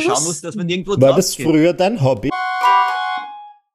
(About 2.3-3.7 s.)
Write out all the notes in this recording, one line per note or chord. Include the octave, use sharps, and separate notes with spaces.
F#5 C6 C#6
G4 B5 D6
G#5